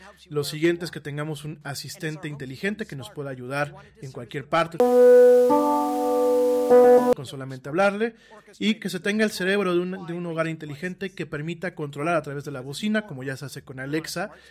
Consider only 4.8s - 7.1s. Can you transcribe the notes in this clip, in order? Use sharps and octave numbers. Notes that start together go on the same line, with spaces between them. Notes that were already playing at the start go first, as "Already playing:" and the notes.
Already playing: B3
D4
B3
B3
B3